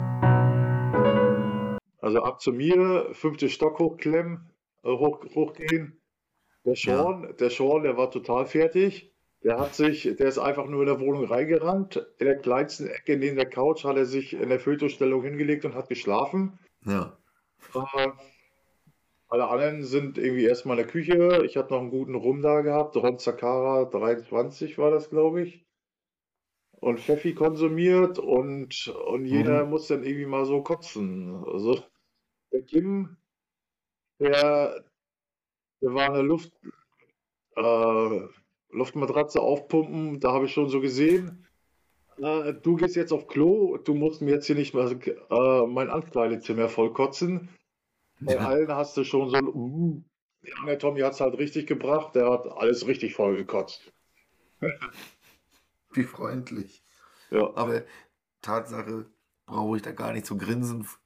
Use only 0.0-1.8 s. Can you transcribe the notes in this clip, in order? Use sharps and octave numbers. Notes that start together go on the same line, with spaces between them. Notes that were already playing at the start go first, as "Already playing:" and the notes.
Already playing: B2 F#3
B2 F#3
A2 G#3 B4
C#5
B4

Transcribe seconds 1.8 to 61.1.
Also ab zu mir, fünfte Stock hochklemmen, äh, hoch, hochgehen. Der Sean, der Sean, der war total fertig. Der hat sich, der ist einfach nur in der Wohnung reingerannt. In der kleinsten Ecke neben der Couch hat er sich in der Fötusstellung hingelegt und hat geschlafen. Ja. Äh, alle anderen sind irgendwie erstmal in der Küche. Ich hatte noch einen guten Rum da gehabt. Ron Sakara 23 war das, glaube ich. Und Pfeffi konsumiert und, und jeder muss dann irgendwie mal so kotzen. Also der Kim, der, der war eine Luft, äh, Luftmatratze aufpumpen, da habe ich schon so gesehen. Äh, du gehst jetzt auf Klo, du musst mir jetzt hier nicht mal äh, mein Ankleidezimmer voll kotzen. Bei Ja. allen hast du schon so ein, uh, der Tommy hat es halt richtig gebracht, der hat alles richtig voll gekotzt. Wie freundlich. Ja, Aber Tatsache, brauche ich da gar nicht zu grinsen,